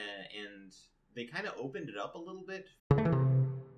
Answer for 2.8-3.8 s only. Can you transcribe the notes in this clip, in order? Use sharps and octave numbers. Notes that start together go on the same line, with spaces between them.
C#3
A3
E3
C3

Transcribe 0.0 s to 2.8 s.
and they kind of opened it up a little bit